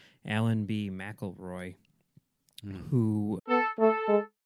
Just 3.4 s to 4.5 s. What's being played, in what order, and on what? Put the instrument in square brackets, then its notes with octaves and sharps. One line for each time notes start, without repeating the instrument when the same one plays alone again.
[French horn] B3 [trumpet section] A4
[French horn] A3 [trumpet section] A4
[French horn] G#3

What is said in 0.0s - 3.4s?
Alan B. McElroy, who